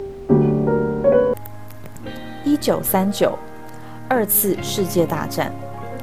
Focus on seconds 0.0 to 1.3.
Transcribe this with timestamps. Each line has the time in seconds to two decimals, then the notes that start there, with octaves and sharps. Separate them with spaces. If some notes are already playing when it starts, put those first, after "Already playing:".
Already playing: G4
0.29 D2 D3 F#3 G4
0.67 A#4
1.04 C#5
1.12 B4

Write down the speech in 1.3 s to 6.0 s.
一九三九，二次世界大战。